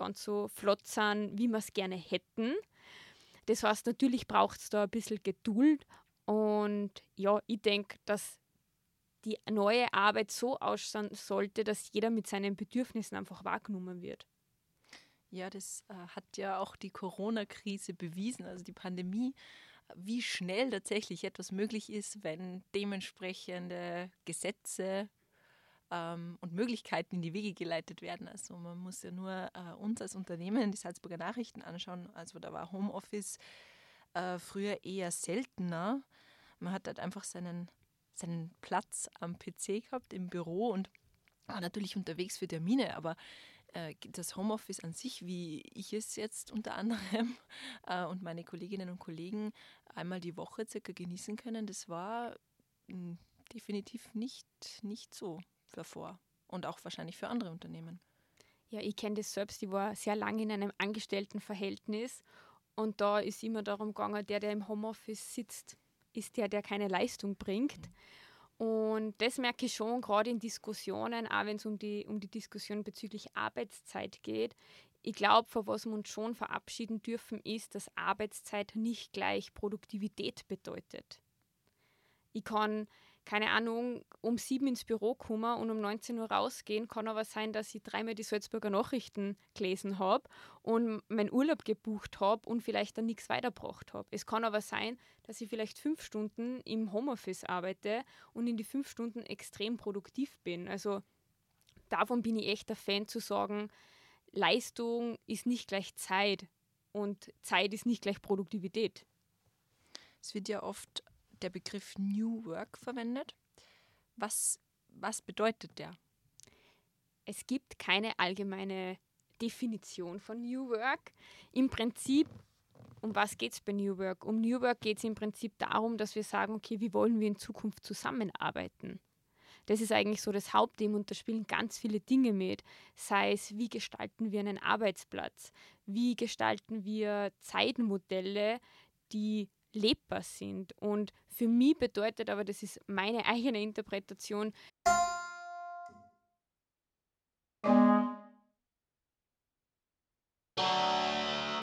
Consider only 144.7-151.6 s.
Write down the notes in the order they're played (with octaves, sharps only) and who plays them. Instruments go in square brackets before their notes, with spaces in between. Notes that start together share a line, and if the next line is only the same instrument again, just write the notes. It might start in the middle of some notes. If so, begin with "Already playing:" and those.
[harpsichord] F4
[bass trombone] G#3 [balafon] B3 D5 D6
[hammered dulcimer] F#3 [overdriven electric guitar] A3 D4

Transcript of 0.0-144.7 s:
ganz so flott sind, wie wir es gerne hätten. Das heißt, natürlich braucht es da ein bisschen Geduld. Und ja, ich denke, dass die neue Arbeit so ausschauen sollte, dass jeder mit seinen Bedürfnissen einfach wahrgenommen wird. Ja, das äh, hat ja auch die Corona-Krise bewiesen, also die Pandemie, wie schnell tatsächlich etwas möglich ist, wenn dementsprechende Gesetze ähm, und Möglichkeiten in die Wege geleitet werden. Also man muss ja nur äh, uns als Unternehmen die Salzburger Nachrichten anschauen. Also da war Homeoffice äh, früher eher seltener. Man hat halt einfach seinen, seinen Platz am PC gehabt im Büro und war natürlich unterwegs für Termine, aber das Homeoffice an sich, wie ich es jetzt unter anderem äh, und meine Kolleginnen und Kollegen einmal die Woche circa genießen können, das war hm, definitiv nicht, nicht so davor und auch wahrscheinlich für andere Unternehmen. Ja, ich kenne das selbst. Ich war sehr lange in einem Angestelltenverhältnis und da ist immer darum gegangen, der, der im Homeoffice sitzt, ist der, der keine Leistung bringt. Mhm. Und das merke ich schon gerade in Diskussionen, auch wenn es um die, um die Diskussion bezüglich Arbeitszeit geht. Ich glaube, vor was wir uns schon verabschieden dürfen, ist, dass Arbeitszeit nicht gleich Produktivität bedeutet. Ich kann keine Ahnung, um sieben ins Büro kommen und um 19 Uhr rausgehen, kann aber sein, dass ich dreimal die Salzburger Nachrichten gelesen habe und meinen Urlaub gebucht habe und vielleicht dann nichts weitergebracht habe. Es kann aber sein, dass ich vielleicht fünf Stunden im Homeoffice arbeite und in die fünf Stunden extrem produktiv bin. Also davon bin ich echt der Fan zu sagen, Leistung ist nicht gleich Zeit. Und Zeit ist nicht gleich Produktivität. Es wird ja oft der Begriff New Work verwendet. Was, was bedeutet der? Es gibt keine allgemeine Definition von New Work. Im Prinzip, um was geht es bei New Work? Um New Work geht es im Prinzip darum, dass wir sagen, okay, wie wollen wir in Zukunft zusammenarbeiten? Das ist eigentlich so das Hauptthema und da spielen ganz viele Dinge mit. Sei es, wie gestalten wir einen Arbeitsplatz? Wie gestalten wir Zeitmodelle, die lebbar sind. Und für mich bedeutet aber, das ist meine eigene Interpretation,